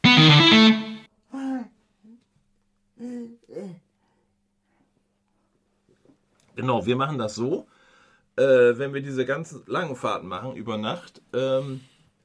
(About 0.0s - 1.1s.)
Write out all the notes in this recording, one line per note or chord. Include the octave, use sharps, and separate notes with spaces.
B3
D#3
D3
E4
A3